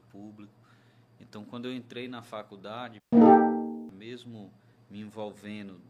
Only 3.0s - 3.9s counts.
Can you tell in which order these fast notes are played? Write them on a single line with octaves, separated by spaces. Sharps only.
A#3 D#4 A4 G4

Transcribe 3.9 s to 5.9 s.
mesmo me envolvendo